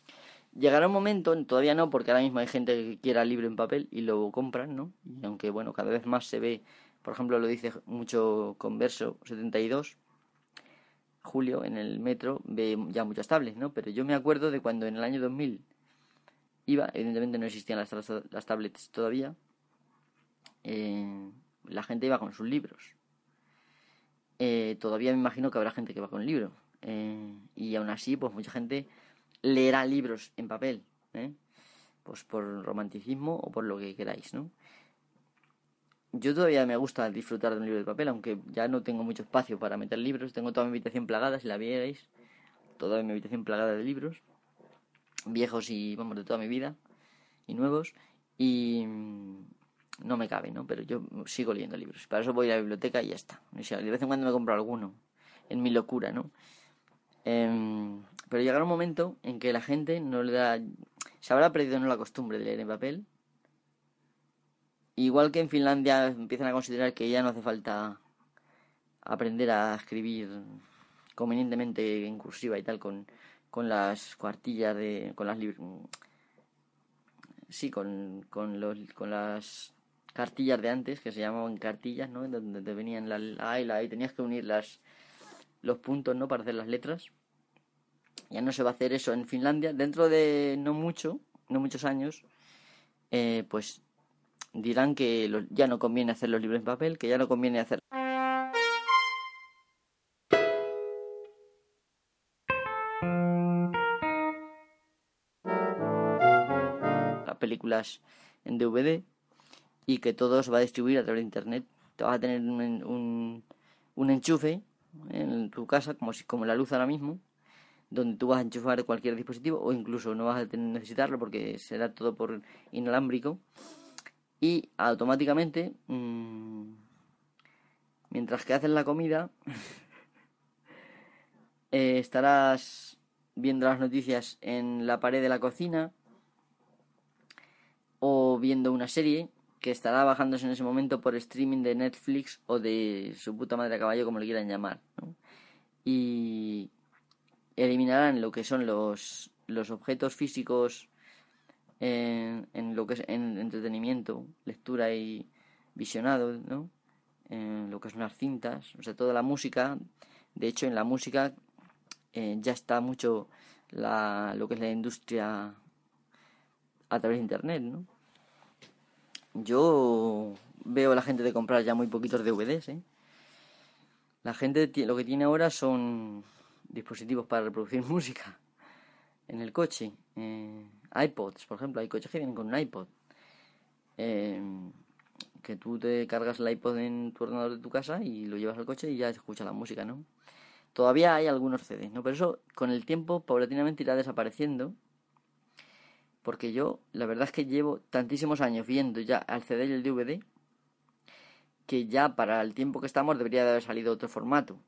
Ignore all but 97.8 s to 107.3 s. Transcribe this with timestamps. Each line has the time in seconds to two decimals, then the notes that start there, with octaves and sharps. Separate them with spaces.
97.93 C4
98.53 A#4
98.87 C6
100.33 G#4 B4 E5
102.50 C5
102.66 A4
103.02 F3
103.74 A#4
104.02 D#4
105.46 F#3 G3 A3 E4 A#4
105.79 A2 E3 A3 D4
106.19 B2 F5
106.49 F#2 C#3 C4 C#4
106.81 A#2 D3 G3 D#4 F5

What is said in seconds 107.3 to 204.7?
las películas en DVD y que todo se va a distribuir a través de internet. Te vas a tener un, un, un enchufe en tu casa, como, si, como la luz ahora mismo, donde tú vas a enchufar cualquier dispositivo o incluso no vas a necesitarlo porque será todo por inalámbrico y automáticamente mmm, mientras que haces la comida eh, estarás viendo las noticias en la pared de la cocina o viendo una serie que estará bajándose en ese momento por streaming de Netflix o de su puta madre a caballo como le quieran llamar y eliminarán lo que son los, los objetos físicos en, en lo que es en entretenimiento, lectura y visionado, ¿no? Lo que son las cintas, o sea, toda la música. De hecho, en la música eh, ya está mucho lo que es la industria a través de internet, ¿no? Yo veo a la gente de comprar ya muy poquitos DVDs, ¿eh? La gente lo que tiene ahora son dispositivos para reproducir música en el coche. Eh, iPods, por ejemplo, hay coches que vienen con un iPod. Eh, que tú te cargas el iPod en tu ordenador de tu casa y lo llevas al coche y ya escucha la música, ¿no? Todavía hay algunos CDs, ¿no? Pero eso con el tiempo paulatinamente irá desapareciendo. Porque yo, la verdad es que llevo tantísimos años viendo ya al CD y el DVD que ya para el tiempo que estamos debería de haber salido otro formato.